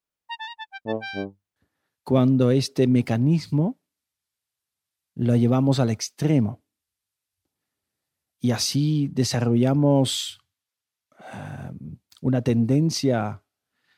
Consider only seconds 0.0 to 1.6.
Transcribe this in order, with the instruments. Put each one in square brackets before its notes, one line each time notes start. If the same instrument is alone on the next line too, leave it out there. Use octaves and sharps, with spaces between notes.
[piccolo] A#5
A5
A#5
A5
G5
[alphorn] A2 [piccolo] A5
[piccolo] G5
[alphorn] G2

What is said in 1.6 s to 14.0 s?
cuando este mecanismo lo llevamos al extremo. Y así desarrollamos eh, una tendencia